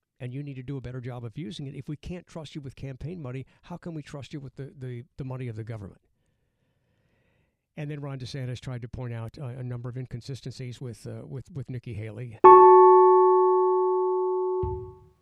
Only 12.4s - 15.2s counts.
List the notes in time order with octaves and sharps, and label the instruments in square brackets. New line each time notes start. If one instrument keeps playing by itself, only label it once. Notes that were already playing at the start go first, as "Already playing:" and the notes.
[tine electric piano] F#4 A5 C#6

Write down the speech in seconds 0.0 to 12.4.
and you need to do a better job of using it. If we can't trust you with campaign money, how can we trust you with the, the, the money of the government? And then Ron DeSantis tried to point out uh, a number of inconsistencies with uh, with with Nikki Haley.